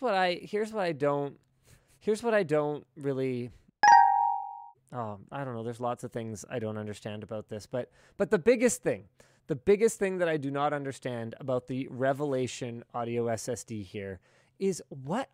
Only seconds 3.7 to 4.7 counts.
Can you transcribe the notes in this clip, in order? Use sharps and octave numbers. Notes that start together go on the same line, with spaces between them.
G5 G#5 A#5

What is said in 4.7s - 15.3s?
oh, I don't know. There's lots of things I don't understand about this, but but the biggest thing, the biggest thing that I do not understand about the Revelation audio SSD here is what